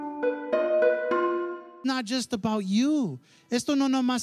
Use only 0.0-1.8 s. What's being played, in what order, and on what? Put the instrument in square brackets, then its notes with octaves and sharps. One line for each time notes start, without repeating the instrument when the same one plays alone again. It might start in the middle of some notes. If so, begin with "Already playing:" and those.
Already playing: [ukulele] D4 F#4
B4
F4 D#5
B4
F4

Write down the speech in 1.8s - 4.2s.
not just about you. Esto no nomás